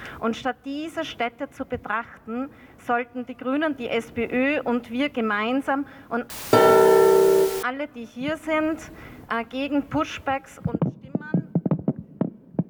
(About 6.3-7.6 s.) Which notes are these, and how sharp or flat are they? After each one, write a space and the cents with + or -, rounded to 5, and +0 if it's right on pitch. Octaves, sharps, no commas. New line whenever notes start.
D#3 +45 G3 -25 A4 +30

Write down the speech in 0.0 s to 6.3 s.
Und statt diese Städte zu betrachten, sollten die Grünen, die SPÖ und wir gemeinsam und